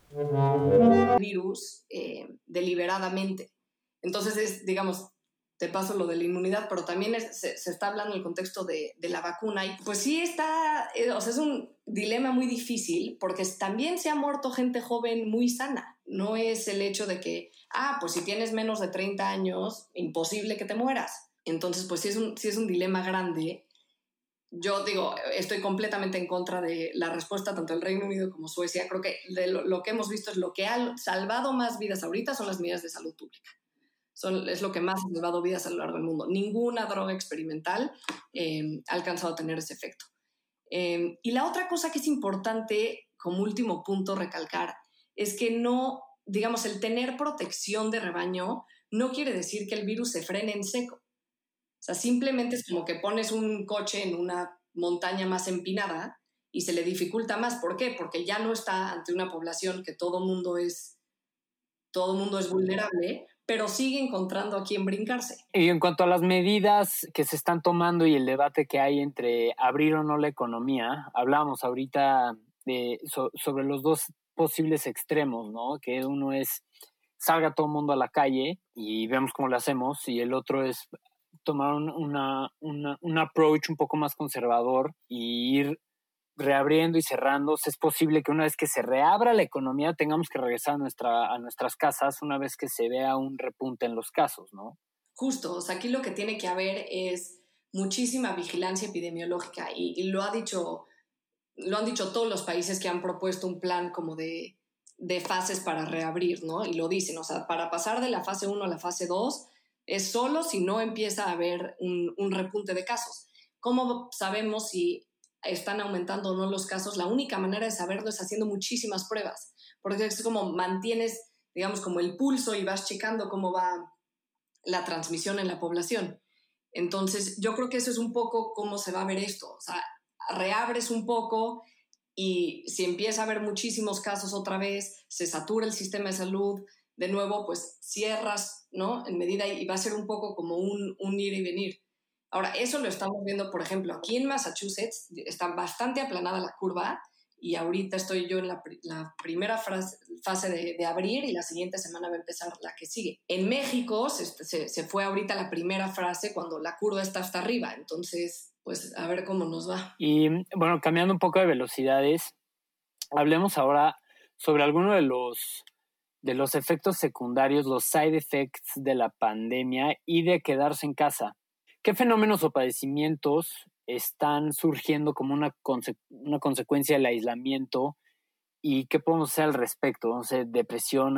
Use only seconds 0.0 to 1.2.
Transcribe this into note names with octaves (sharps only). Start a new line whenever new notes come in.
D3
C#3
D3
G2
A#3
G4
B3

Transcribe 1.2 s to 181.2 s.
virus eh, deliberadamente. Entonces es, digamos, te paso lo de la inmunidad, pero también se, está hablando en el contexto de, la vacuna. Y pues sí está, eh, o sea, es un dilema muy difícil porque también se ha muerto gente joven muy sana. No es el hecho de que, ah, pues si tienes menos de 30 años, imposible que te mueras. Entonces, pues sí es un, sí es un dilema grande. Yo digo, estoy completamente en contra de la respuesta tanto del Reino Unido como Suecia. Creo que lo, lo que hemos visto es lo que ha salvado más vidas ahorita son las medidas de salud pública es lo que más ha salvado vidas a lo largo del mundo. Ninguna droga experimental eh, ha alcanzado a tener ese efecto. Eh, y la otra cosa que es importante, como último punto, recalcar, es que no, digamos, el tener protección de rebaño no quiere decir que el virus se frene en seco. O sea, simplemente es como que pones un coche en una montaña más empinada y se le dificulta más. ¿Por qué? Porque ya no está ante una población que todo mundo es, todo mundo es vulnerable, pero sigue encontrando a quién brincarse. Y en cuanto a las medidas que se están tomando y el debate que hay entre abrir o no la economía, hablábamos ahorita de, sobre los dos posibles extremos, ¿no? Que uno es salga todo el mundo a la calle y vemos cómo lo hacemos, y el otro es tomar una, un approach un poco más conservador y ir reabriendo y cerrando, es posible que una vez que se reabra la economía tengamos que regresar a, nuestra, a nuestras casas una vez que se vea un repunte en los casos, ¿no? Justo, o sea, aquí lo que tiene que haber es muchísima vigilancia epidemiológica y, lo ha dicho, lo han dicho todos los países que han propuesto un plan como de, de fases para reabrir, ¿no? Y lo dicen, o sea, para pasar de la fase 1 a la fase 2 es solo si no empieza a haber un, un repunte de casos. ¿Cómo sabemos si están aumentando o no los casos, la única manera de saberlo es haciendo muchísimas pruebas, porque es como mantienes, digamos, como el pulso y vas checando cómo va la transmisión en la población. Entonces, yo creo que eso es un poco cómo se va a ver esto. O sea, reabres un poco y si empieza a haber muchísimos casos otra vez, se satura el sistema de salud, de nuevo, pues cierras ¿no? En medida y va a ser un poco como un, un ir y venir. Ahora, eso lo estamos viendo, por ejemplo, aquí en Massachusetts está bastante aplanada la curva y ahorita estoy yo en la, primera fase de, abrir y la siguiente semana va a empezar la que sigue. En México se, se, fue ahorita la primera frase cuando la curva está hasta arriba, entonces, pues a ver cómo nos va. Y bueno, cambiando un poco de velocidades, hablemos ahora sobre alguno de los de los efectos secundarios, los side effects de la pandemia y de quedarse en casa. ¿Qué fenómenos o padecimientos están surgiendo como una, una consecuencia del aislamiento y qué podemos hacer al respecto? No sé, depresión,